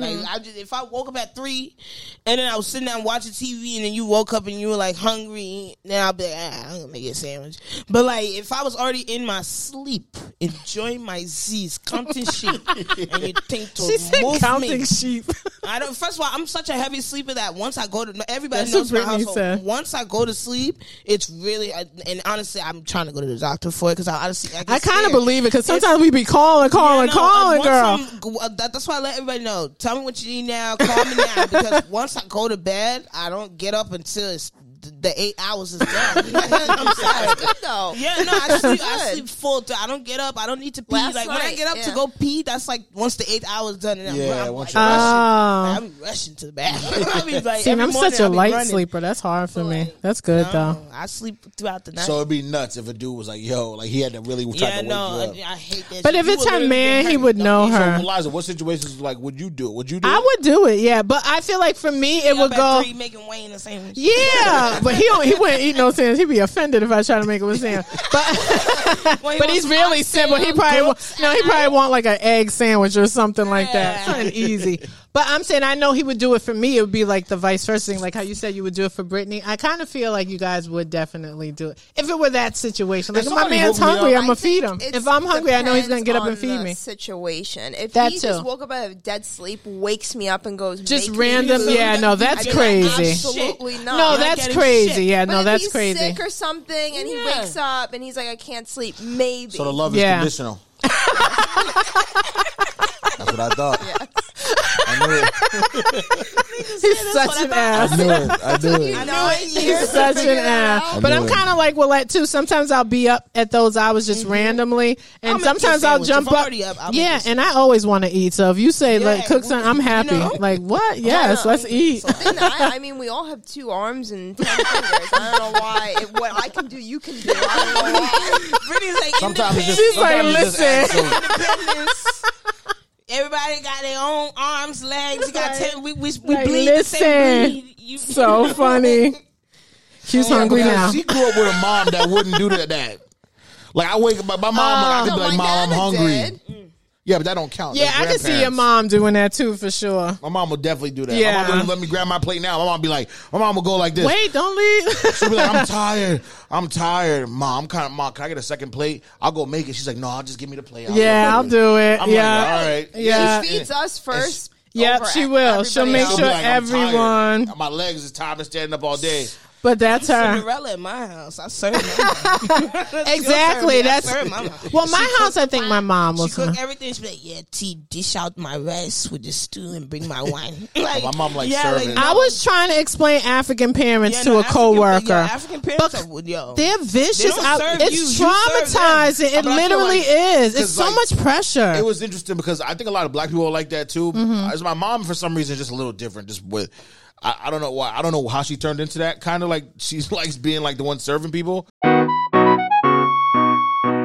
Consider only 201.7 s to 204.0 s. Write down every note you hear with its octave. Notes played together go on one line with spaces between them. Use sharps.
D#3 B3 F#4 F#5
B5
B2 F#3 B3 D#4 F#4 C#6
B5
F#5
G#5
C#3 B3 F#4 C#6
B2 B3 D#4
B2 B3 D#4 F#4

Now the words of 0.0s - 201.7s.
Like I just, if I woke up at three, and then I was sitting down watching TV, and then you woke up and you were like hungry, then I'll be like, ah, I'm gonna make a sandwich. But like if I was already in my sleep, enjoying my Z's, counting sheep, and you think to she said move counting me, sheep. I don't. First of all, I'm such a heavy sleeper that once I go to everybody That's knows my household. said. Once I go to sleep, it's really and honestly, I'm trying to go to the doctor for it because I honestly I, I kind of believe it because sometimes we be calling, calling, Yeah, no, calling, girl. uh, that's why I let everybody know. Tell me what you need now. Call me now because once I go to bed, I don't get up until it's the eight hours is done. I'm sorry. Good though. Yeah, no, I sleep. I sleep full. I don't get up. I don't need to pee. Last like when I night, get up to go pee, that's like once the eight hours done. And Yeah, I'm, I'm once like you're- rushing. Oh. I'm rushing to the bathroom. I mean, like, See, every I'm morning such a I'll be light running. sleeper. That's hard for me. That's good No, though. I sleep throughout the night. So it'd be nuts if a dude was like, yo, like he had to really try yeah, to wake no, you I, up. I hate that. But shit. if You it's will her literally man, get he hurt. would know So, her. Liza, what situations like would you do? it? Would you do? I it? would do it, yeah. But I feel like for me, it Up would at go. three, making Wayne a sandwich. Yeah, Uh, but he he wouldn't eat no sandwich. He'd be offended if I try to make it with sandwich. But Wayne but he's really simple. He probably wa- grilled no, he probably want like an egg sandwich or something like that. Something easy. But I'm saying I know he would do it for me. It would be like the vice versa thing, like how you said you would do it for Brittany. I kind of feel like you guys would definitely do it if it were that situation. Like If if my man's hungry, I'm gonna feed him. If I'm hungry, I know he's gonna get up and feed me. Situation. If That he too. just woke up out of dead sleep, wakes me up, and goes Just "Make random, food," yeah, no, that's I'd be like, crazy. Absolutely not. No, not that's getting crazy. shit. Yeah, But no, if that's he's crazy. Sick or something, and he wakes up and he's like, I can't sleep. Maybe. So the love Yeah. is conditional. That's what I thought. I knew it. He's such an ass. I knew it. I knew You it. know it. He's such an ass. But I'm kind of like Willette too. Sometimes I'll be up at those hours just mm-hmm. randomly, and I'll make you a sometimes I'll jump up. up, I'll yeah, and I always want to eat. So if you say like Yeah, cook something, I'm you happy. know? Like what? Yes, let's eat. And I, I mean, we all have two arms and ten fingers. I don't know why. It, what I can do, you can do. I don't know why. Brittany's like Sometimes it's just, She's like, sometimes it's just listen. Accent. independence. Everybody got their own arms, legs. You got ten, we we, we Like, bleed the same bleed. You, So funny. She's hungry now. She grew up with a mom that wouldn't do that. that. Like I wake up, my, my mom, I could oh, No, be like, "Mom, I'm hungry." did. Yeah, but that don't count. Yeah, That's I can see your mom doing that too for sure. My mom will definitely do that. Yeah. My mom wouldn't let me grab my plate now. My mom would be like, my mom would go like this. Wait, don't leave. She'd be like, I'm tired. I'm tired. Mom, I'm kind of, mom, can I get a second plate? I'll go make it. She's like, no, I'll just give me the plate. I'll yeah, I'll make do it. I'm yeah. like, all right. Yeah. She feeds us first. Yep, she will. She'll make else. Sure like, I'm tired. everyone- My legs is tired of standing up all day. But that's her. Cinderella in my house. I serve my mom. Exactly. I That's serve my mom. well, my house. I think my mom She was. cook everything. She be like, "Yeah, T, dish out my rice with the stew and bring my wine." like, My mom like serving. I was trying to explain African parents yeah, to no, a African- coworker. Yeah, African parents But are, yo. They're vicious. They don't out- serve it's you, you traumatizing. them. It But I feel literally like- is. It's so like, much pressure. It was interesting because I think a lot of black people are like that too. Mm-hmm. As my mom, for some reason, just a little different. Just with, I, I don't know why. I don't know how she turned into that. Kind of like she likes being like the one serving people.